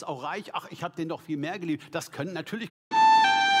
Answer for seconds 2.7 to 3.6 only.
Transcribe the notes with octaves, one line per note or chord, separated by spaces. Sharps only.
A5
G5